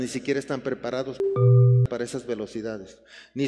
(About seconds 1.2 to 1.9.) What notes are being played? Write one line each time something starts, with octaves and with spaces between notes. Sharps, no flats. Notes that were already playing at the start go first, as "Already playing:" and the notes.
Already playing: G4
B2